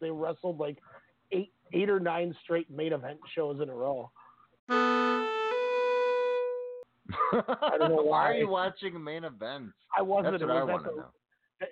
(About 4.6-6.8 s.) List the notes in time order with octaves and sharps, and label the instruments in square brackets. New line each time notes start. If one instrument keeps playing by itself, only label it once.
[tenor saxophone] B3 [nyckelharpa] A4
[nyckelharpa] B4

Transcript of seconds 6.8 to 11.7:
I don't know why are you watching main events? I wasn't. That's what I was want at to the know.